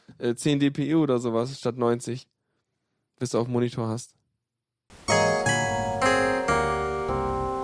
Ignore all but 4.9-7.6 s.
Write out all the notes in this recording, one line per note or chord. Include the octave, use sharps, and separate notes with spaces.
G#2 E3 F#3 A#3 G#4 D#5 C#6
A#2 D3 G#5 B5
G1 A2
C4 G#4
D2 A#3 G4 D5 F#5
F#1 C2 C4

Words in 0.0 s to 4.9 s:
äh, 10 DPI oder sowas statt 90. Bis du auf Monitor hast.